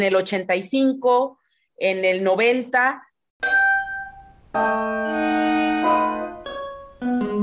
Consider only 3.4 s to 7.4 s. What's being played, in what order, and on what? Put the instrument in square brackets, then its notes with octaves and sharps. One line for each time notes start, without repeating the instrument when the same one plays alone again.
[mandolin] G5
[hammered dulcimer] A3 D#5 G5
[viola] D#4 F#5
[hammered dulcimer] F4 B4 D#5
[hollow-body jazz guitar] C#5
B3
G#3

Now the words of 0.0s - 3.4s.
el 85, en el 90,